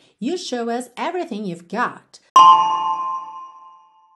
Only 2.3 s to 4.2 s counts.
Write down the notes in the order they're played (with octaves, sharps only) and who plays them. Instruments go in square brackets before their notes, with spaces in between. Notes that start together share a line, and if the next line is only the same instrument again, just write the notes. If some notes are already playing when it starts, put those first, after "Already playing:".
[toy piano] A5 C6